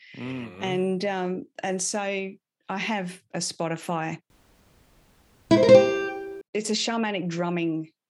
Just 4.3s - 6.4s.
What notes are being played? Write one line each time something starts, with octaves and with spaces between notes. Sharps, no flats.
E4
C5
A#4
C5
G4